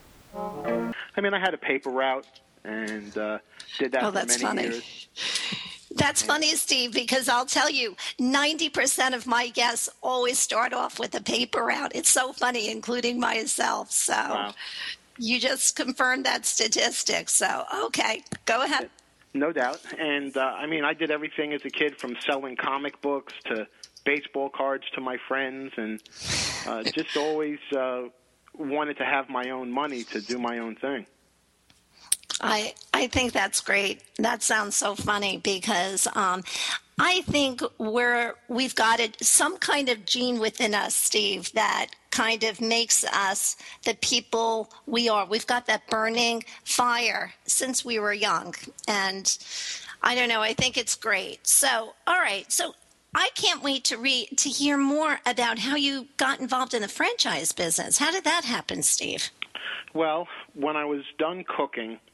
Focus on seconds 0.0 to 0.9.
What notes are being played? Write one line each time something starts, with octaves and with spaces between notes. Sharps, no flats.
F#3 G#3
A2 D3
F3 A#3 D5 E5
A#4